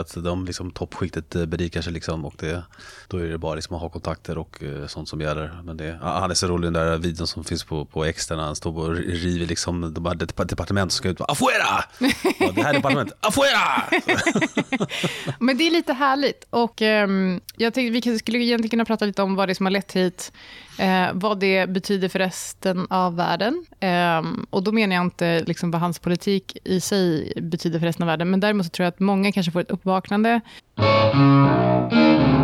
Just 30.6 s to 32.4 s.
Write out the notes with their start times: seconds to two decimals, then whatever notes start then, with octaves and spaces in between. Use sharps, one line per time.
30.79 G#2 C#5
31.13 C#3
31.43 B1
31.92 A#3 D#4
32.17 D2 C3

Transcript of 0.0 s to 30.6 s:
att de liksom, toppskiktet eh, berikar sig liksom och det, då är det bara liksom att ha kontakter och uh, sånt som gäller. Men det, han är så rolig den där videon som finns på, på där han står och river liksom de här departement som ska ut. Afuera! Det här departementet, afuera! Men det är lite härligt och um, jag tänkte vi skulle egentligen kunna prata lite om vad det är som har lett hit eh, vad det betyder för resten av världen. Eh, och då menar jag inte liksom vad hans politik i sig betyder för resten av världen, men däremot så tror jag att många kanske får ett uppvaknande.